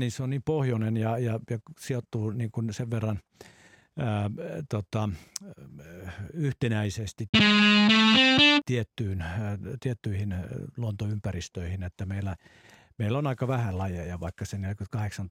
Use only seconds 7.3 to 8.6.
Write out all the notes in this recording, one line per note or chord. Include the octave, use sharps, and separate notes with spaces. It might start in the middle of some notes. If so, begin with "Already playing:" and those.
A3
G#3
A3
C4
D4